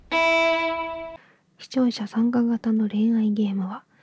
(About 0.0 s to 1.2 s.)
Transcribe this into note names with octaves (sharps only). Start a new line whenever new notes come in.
E4